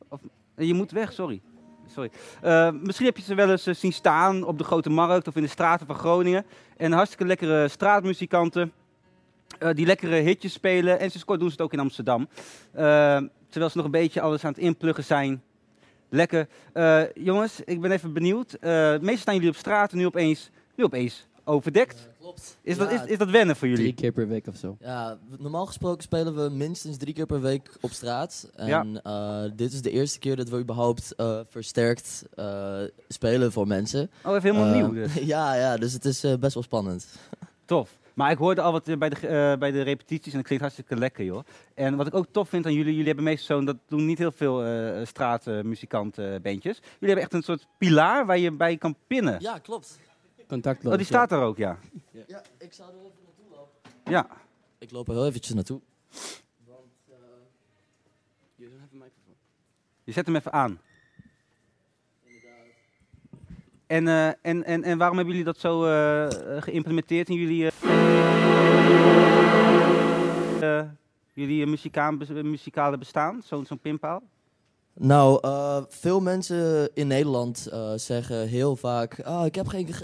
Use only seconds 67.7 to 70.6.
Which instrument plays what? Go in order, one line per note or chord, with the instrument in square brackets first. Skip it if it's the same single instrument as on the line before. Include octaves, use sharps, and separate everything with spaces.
[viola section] E3 F3 G3 A3 C#4 F4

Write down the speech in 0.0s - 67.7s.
Of, je moet weg, sorry. sorry. Eh, misschien heb je ze wel eens eh, zien staan op de Grote Markt of in de straten van Groningen. En hartstikke lekkere straatmuzikanten. die lekkere hitjes spelen. En sinds kort doen ze het ook in Amsterdam. Terwijl ze nog een beetje alles aan het inpluggen zijn. Lekker. Jongens, ik ben even benieuwd. Meestal staan jullie op straat en nu opeens, nu opeens overdekt. Klopt. Is, dat, is, is dat wennen voor jullie? Drie keer per week of zo. Ja, normaal gesproken spelen we minstens drie keer per week op straat. En eh, dit is de eerste keer dat we überhaupt eh, versterkt eh, spelen voor mensen. Oh, even helemaal nieuw dus. ja, ja, dus het is eh, best wel spannend. Tof. Maar ik hoorde al wat bij de, eh, bij de repetities en het klinkt hartstikke lekker, joh. En wat ik ook tof vind aan jullie, jullie hebben meestal zo'n, dat doen niet heel veel eh straatmuzikantenbandjes. jullie hebben echt een soort pilaar waar je bij kan pinnen. Ja, klopt. Contactloos. Oh, die staat er ook, ja. Ja, ik zou er even naartoe lopen. Ja. Ik loop er heel eventjes naartoe. Je zet hem even aan. En, eh, en, en, en waarom hebben jullie dat zo eh, eh, geïmplementeerd in jullie,